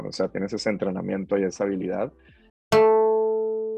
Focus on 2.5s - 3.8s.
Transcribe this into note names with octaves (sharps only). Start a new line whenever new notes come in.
A3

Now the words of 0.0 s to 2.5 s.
O sea, tienes ese entrenamiento y esa habilidad.